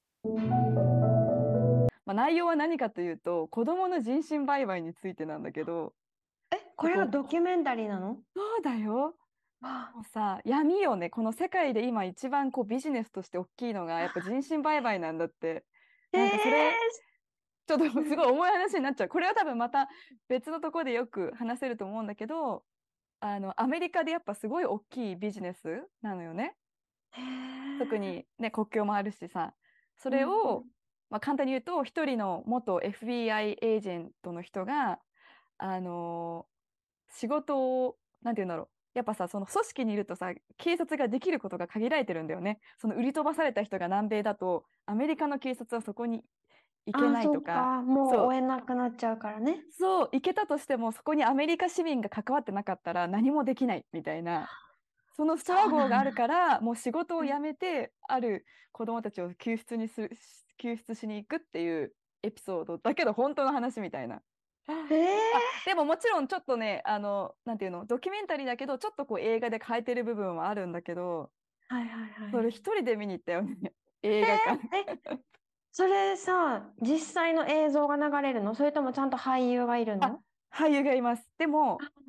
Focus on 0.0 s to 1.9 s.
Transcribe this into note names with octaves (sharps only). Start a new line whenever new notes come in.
A3
B2
F#5
A3
D5
B2
A3 E5
B2
D5
A3
B4
B2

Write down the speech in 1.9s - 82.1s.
まあ、内容は何かというと、子供の人身売買についてなんだけど、え、これがドキュメンタリーなの？そうだよ。わもうさ、闇よね。この世界で今一番こうビジネスとして大きいのが、やっぱ人身売買なんだって。あなんかそれえちょっとすごい重い話になっちゃう。これは多分また別のところでよく話せると思うんだけど、あの、アメリカでやっぱすごい大きいビジネスなのよね。特にね、国境もあるしさ。それうんを、うん まあ、簡単に言うと、一人の元 FBI エージェントの人が、あのー仕事を、なんて言うんだろう。やっぱさ、その組織にいるとさ、警察ができることが限られてるんだよね。その売り飛ばされた人が南米だと、アメリカの警察はそこに行けないあ、そうとか、か。もう追えなくなっちゃうからね。そう、行けたとしても、そこにアメリカ市民が関わってなかったら何もできないみたいな、そのストラゴーがあるから、もう仕事を辞めて、ある子供たちを救出にする、救出しに行くっていうエピソードだけど、本当の話みたいな。ええでももちろんちょっとね、あの、なんていうの、ドキュメンタリーだけど、ちょっとこう映画で変えてる部分はあるんだけど、はいはいはい。それ一人で見に行ったよね、映画館。え、それさ、実際の映像が流れるの？それともちゃんと俳優がいるの？俳優がいます。でも、